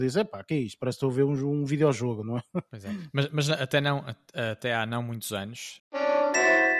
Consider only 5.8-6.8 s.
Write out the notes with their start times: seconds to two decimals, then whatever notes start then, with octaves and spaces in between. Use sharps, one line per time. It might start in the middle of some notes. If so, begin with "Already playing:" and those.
5.94 C#4 D4
6.34 E4 F#4 C5 A6 B6 E7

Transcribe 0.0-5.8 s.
diz, é pá, que é isto? Parece que estou a ver um, um videojogo, não é? Pois é. Mas, mas até, não, até há não muitos anos,